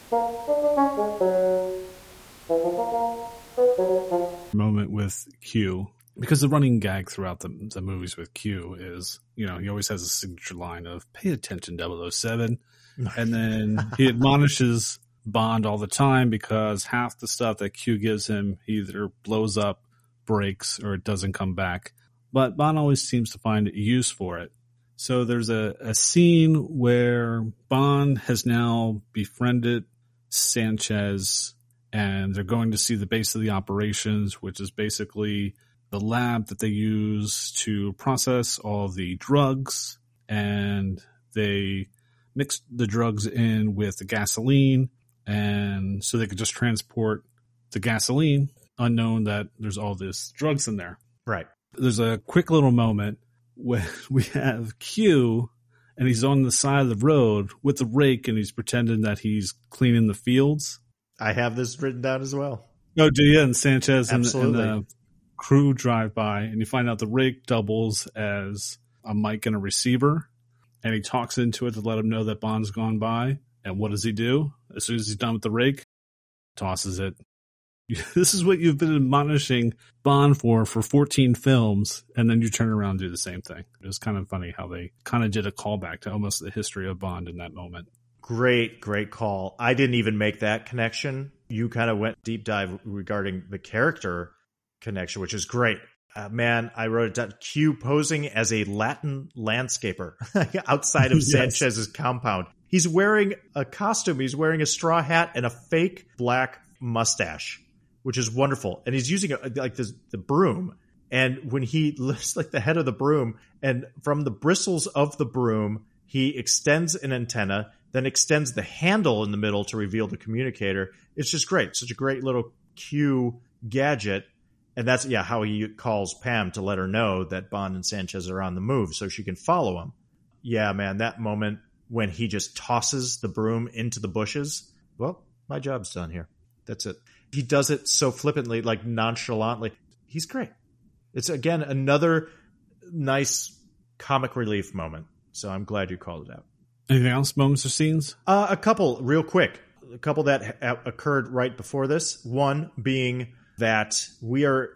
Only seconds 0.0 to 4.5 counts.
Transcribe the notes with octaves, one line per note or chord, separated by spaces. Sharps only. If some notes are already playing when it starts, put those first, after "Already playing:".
A#3
D4
D4
C#4
G#3
F#3
E3
F3
A#3
A#3
B3
F#3
F#3
F3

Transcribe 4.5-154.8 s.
moment with Q because the running gag throughout the, the movies with Q is, you know, he always has a signature line of "Pay attention, 007," and then he admonishes Bond all the time because half the stuff that Q gives him either blows up, breaks, or it doesn't come back. But Bond always seems to find use for it. So there's a, a scene where Bond has now befriended Sanchez and they're going to see the base of the operations, which is basically the lab that they use to process all the drugs. And they mix the drugs in with the gasoline. And so they could just transport the gasoline, unknown that there's all this drugs in there. Right. There's a quick little moment where we have Q and he's on the side of the road with the rake and he's pretending that he's cleaning the fields. I have this written down as well. Oh, do you? And Sanchez and, and the uh, crew drive by and you find out the rake doubles as a mic and a receiver. And he talks into it to let him know that Bond's gone by. And what does he do? As soon as he's done with the rake, tosses it. This is what you've been admonishing Bond for for 14 films, and then you turn around and do the same thing. It was kind of funny how they kind of did a callback to almost the history of Bond in that moment. Great, great call. I didn't even make that connection. You kind of went deep dive regarding the character connection, which is great. Uh, man, I wrote it down. Q posing as a Latin landscaper outside of Yes. Sanchez's compound. He's wearing a costume. He's wearing a straw hat and a fake black mustache, which is wonderful. And he's using a, like this, the broom. And when he lifts like the head of the broom, and from the bristles of the broom, he extends an antenna, then extends the handle in the middle to reveal the communicator. It's just great. Such a great little Q gadget. And that's yeah how he calls Pam to let her know that Bond and Sanchez are on the move so she can follow him. Yeah, man, that moment when he just tosses the broom into the bushes. Well, my job's done here. That's it. He does it so flippantly, like nonchalantly. He's great. It's again another nice comic relief moment. So I'm glad you called it out. Anything else? Moments or scenes? Uh, a couple, real quick. A couple that ha- occurred right before this. One being that we are